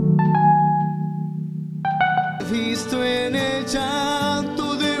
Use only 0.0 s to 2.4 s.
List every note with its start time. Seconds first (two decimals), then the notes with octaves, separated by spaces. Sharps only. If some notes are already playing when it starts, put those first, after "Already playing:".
Already playing: D#3 F#3 A3
0.19 A5
0.35 G#5
1.85 G5
2.01 F#5
2.17 F#5